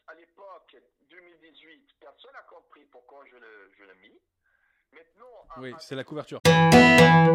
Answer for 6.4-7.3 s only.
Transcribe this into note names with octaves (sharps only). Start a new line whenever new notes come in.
E3
B3 E4
E3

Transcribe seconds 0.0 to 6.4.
À l'époque, 2018, personne n'a compris pourquoi je le, je le mis. Maintenant, Oui, c'est la couverture.